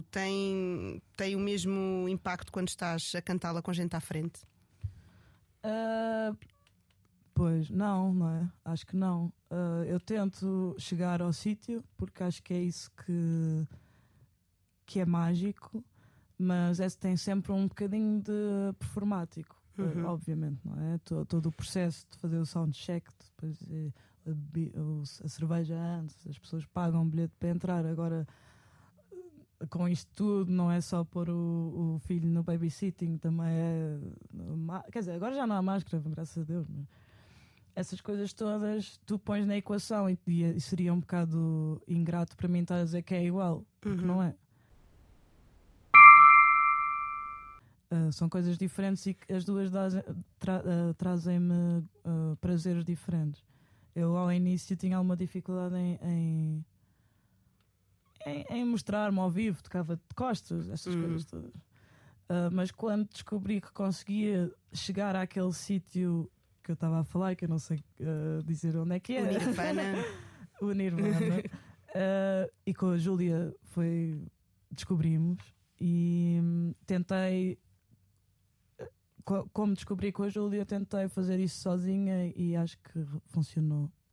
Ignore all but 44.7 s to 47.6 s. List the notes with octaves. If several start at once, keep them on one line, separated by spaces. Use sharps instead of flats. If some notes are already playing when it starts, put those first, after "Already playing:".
D6 E6 C7 D7